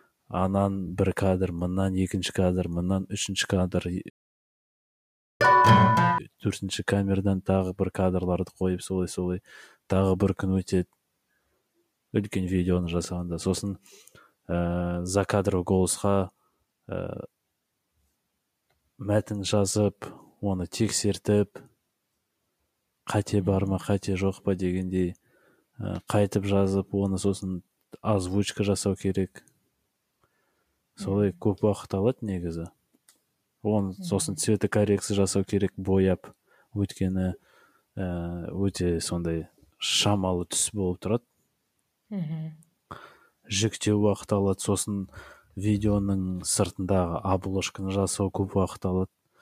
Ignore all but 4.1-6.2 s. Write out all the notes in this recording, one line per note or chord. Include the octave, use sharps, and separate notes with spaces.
F#4 D5 B5 F#6 A6
F#2 A2 G3
F3